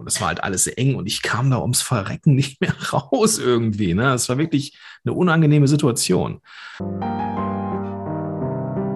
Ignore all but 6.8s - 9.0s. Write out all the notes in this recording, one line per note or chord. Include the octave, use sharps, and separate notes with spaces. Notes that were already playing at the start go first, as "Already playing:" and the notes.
Already playing: G2 F3
A#3 G5
G#5
G2 C6
G3
D#3
C3
G3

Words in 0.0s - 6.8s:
Und das war halt alles eng und ich kam da ums Verrecken nicht mehr raus irgendwie. Ne? Es war wirklich eine unangenehme Situation.